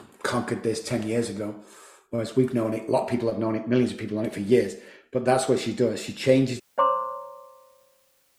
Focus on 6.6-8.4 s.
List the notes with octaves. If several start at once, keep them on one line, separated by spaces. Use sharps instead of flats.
C5 C#5 A#5 C6 D6